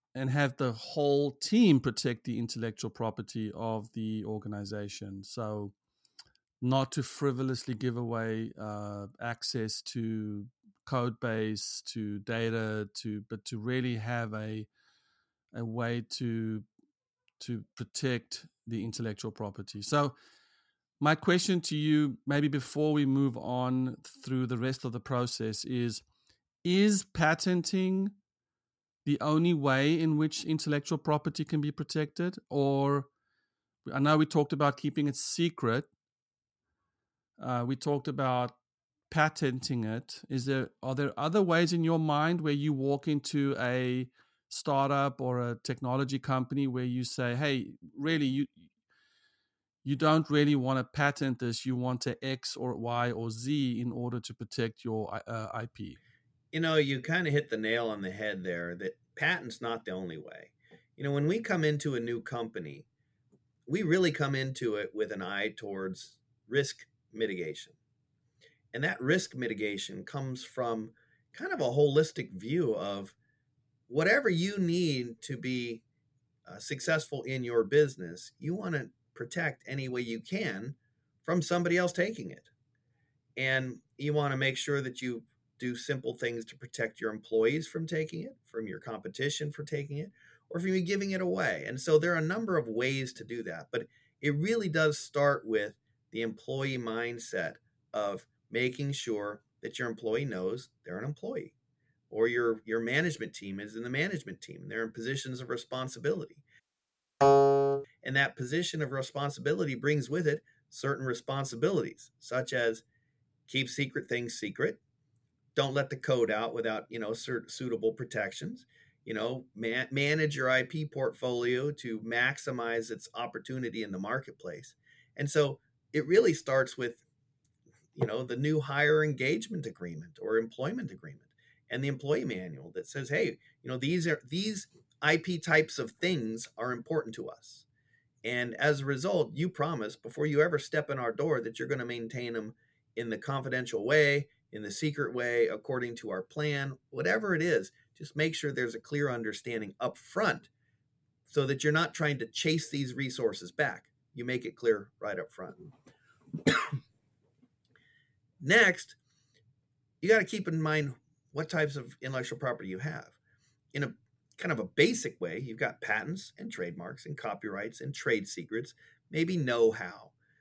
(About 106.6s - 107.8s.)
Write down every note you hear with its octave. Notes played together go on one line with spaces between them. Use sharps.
C#3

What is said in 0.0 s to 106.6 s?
and have the whole team protect the intellectual property of the organization. So, not to frivolously give away uh, access to code base, to data, to but to really have a a way to to protect the intellectual property. So, my question to you, maybe before we move on through the rest of the process, is: Is patenting the only way in which intellectual property can be protected? Or I know we talked about keeping it secret. Uh, we talked about patenting it. Is there are there other ways in your mind where you walk into a startup or a technology company where you say, "Hey, really, you you don't really want to patent this. You want to X or Y or Z in order to protect your uh, IP." you know, you kind of hit the nail on the head there that patent's not the only way. You know, when we come into a new company, we really come into it with an eye towards risk mitigation. And that risk mitigation comes from kind of a holistic view of whatever you need to be uh, successful in your business, you want to protect any way you can from somebody else taking it. And you want to make sure that you do simple things to protect your employees from taking it, from your competition for taking it, or from you giving it away. And so there are a number of ways to do that, but it really does start with the employee mindset of making sure that your employee knows they're an employee or your your management team is in the management team they're in positions of responsibility